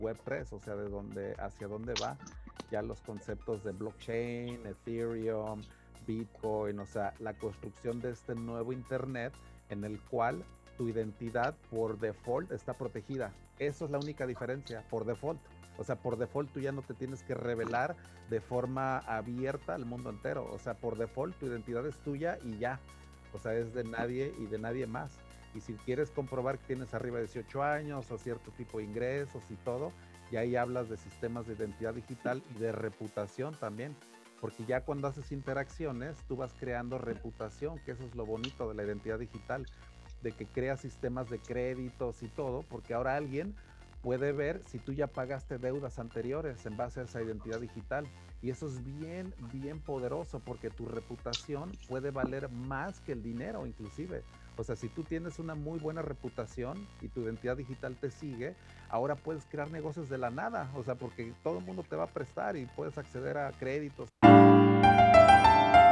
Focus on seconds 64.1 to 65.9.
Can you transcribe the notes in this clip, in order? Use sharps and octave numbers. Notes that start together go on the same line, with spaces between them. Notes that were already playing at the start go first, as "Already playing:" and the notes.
A2 G3 D4 F5
G5
F5
E5
G5
A5
F5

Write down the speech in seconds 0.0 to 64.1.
Web3, o sea, de dónde, hacia dónde va ya los conceptos de blockchain, Ethereum, Bitcoin, o sea, la construcción de este nuevo Internet en el cual tu identidad por default está protegida. Eso es la única diferencia, por default. O sea, por default tú ya no te tienes que revelar de forma abierta al mundo entero. O sea, por default tu identidad es tuya y ya. O sea, es de nadie y de nadie más. Y si quieres comprobar que tienes arriba de 18 años o cierto tipo de ingresos y todo, y ahí hablas de sistemas de identidad digital y de reputación también. Porque ya cuando haces interacciones, tú vas creando reputación, que eso es lo bonito de la identidad digital de que crea sistemas de créditos y todo, porque ahora alguien puede ver si tú ya pagaste deudas anteriores en base a esa identidad digital. Y eso es bien, bien poderoso porque tu reputación puede valer más que el dinero inclusive. O sea, si tú tienes una muy buena reputación y tu identidad digital te sigue, ahora puedes crear negocios de la nada. O sea, porque todo el mundo te va a prestar y puedes acceder a créditos,